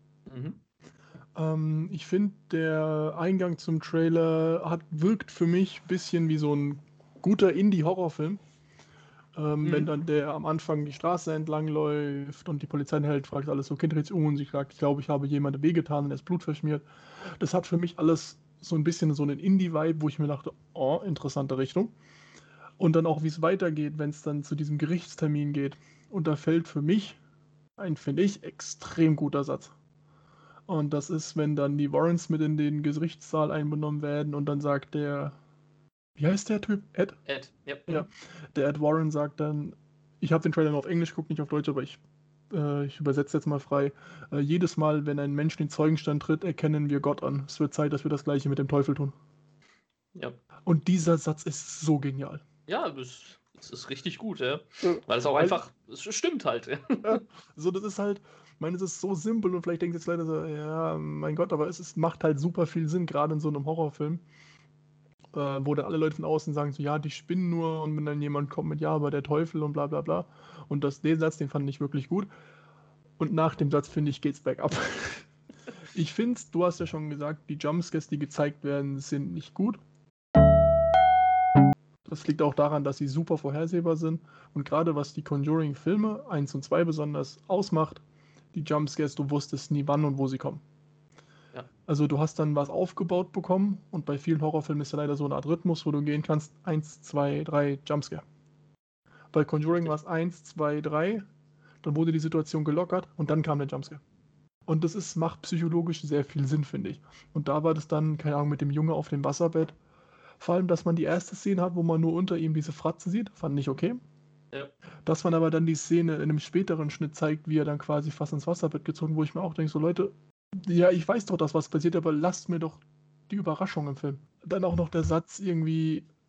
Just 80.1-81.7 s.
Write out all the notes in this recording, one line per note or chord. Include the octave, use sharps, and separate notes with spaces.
D2 D3 F#3 C#4 E5
F#5
C#3 G3 C#4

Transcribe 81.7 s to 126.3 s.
Das liegt auch daran, dass sie super vorhersehbar sind. Und gerade was die Conjuring-Filme 1 und 2 besonders ausmacht, die Jumpscares, du wusstest nie wann und wo sie kommen. Ja. Also du hast dann was aufgebaut bekommen und bei vielen Horrorfilmen ist ja leider so eine Art Rhythmus, wo du gehen kannst, 1, 2, 3, Jumpscare. Bei Conjuring war es 1, 2, 3, dann wurde die Situation gelockert und dann kam der Jumpscare. Und das ist, macht psychologisch sehr viel Sinn, finde ich. Und da war das dann, keine Ahnung, mit dem Junge auf dem Wasserbett. Vor allem, dass man die erste Szene hat, wo man nur unter ihm diese Fratze sieht, fand ich okay. Ja. Dass man aber dann die Szene in einem späteren Schnitt zeigt, wie er dann quasi fast ins Wasserbett gezogen, wo ich mir auch denke, so Leute, ja, ich weiß doch, dass was passiert, aber lasst mir doch die Überraschung im Film. Dann auch noch der Satz irgendwie,